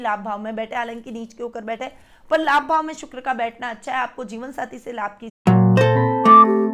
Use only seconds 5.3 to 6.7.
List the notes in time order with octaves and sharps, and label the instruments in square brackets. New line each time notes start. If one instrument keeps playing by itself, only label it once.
[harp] A#2 [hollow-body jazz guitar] F#3
[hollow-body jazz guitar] A4 C5 [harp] A#6
[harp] C4 B5
[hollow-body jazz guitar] A3 [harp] A5 A#6 [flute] D6
[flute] G4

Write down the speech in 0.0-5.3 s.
लाभ भाव में बैठे, हालाँकि नीच के होकर बैठे, पर लाभ भाव में शुक्र का बैठना अच्छा है। आपको जीवन साथी से लाभ की